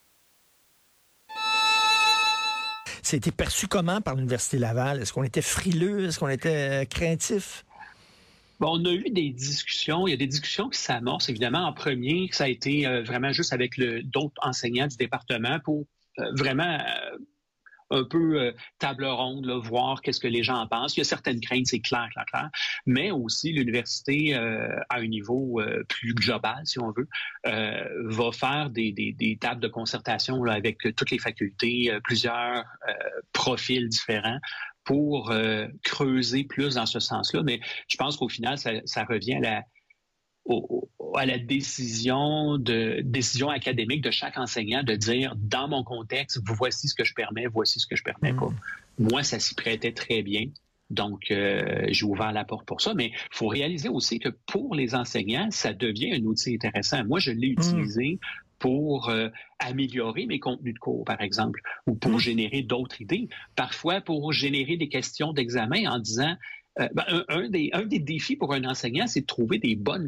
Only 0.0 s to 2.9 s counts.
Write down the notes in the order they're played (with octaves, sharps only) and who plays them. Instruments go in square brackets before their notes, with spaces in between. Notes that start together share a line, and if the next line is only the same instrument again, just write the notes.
[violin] A5 E6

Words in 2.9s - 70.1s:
C'était perçu comment par l'université Laval? Est-ce qu'on était frileux? Est-ce qu'on était euh, craintif? Bon, on a eu des discussions. Il y a des discussions qui s'amorcent. Évidemment, en premier, ça a été euh, vraiment juste avec d'autres enseignants du département pour euh, vraiment euh, un peu table ronde, voir qu'est-ce que les gens en pensent. Il y a certaines craintes, c'est clair, clair, clair. Mais aussi, l'université, à un niveau plus global, si on veut, va faire des, des, tables de concertation avec toutes les facultés, plusieurs profils différents pour euh, creuser plus dans ce sens-là. Mais je pense qu'au final, ça, ça, revient à la, à la décision de décision académique de chaque enseignant de dire dans mon contexte, voici ce que je permets, voici ce que je permets pas. Hmm. Moi, ça s'y prêtait très bien. Donc, euh, j'ai ouvert la porte pour ça. Mais il faut réaliser aussi que pour les enseignants, ça devient un outil intéressant. Moi, je l'ai hmm. utilisé pour euh, améliorer mes contenus de cours, par exemple, ou pour mmh. générer d'autres idées. Parfois, pour générer des questions d'examen en disant, euh, ben, un, des, un des défis pour un enseignant, c'est de trouver des bonnes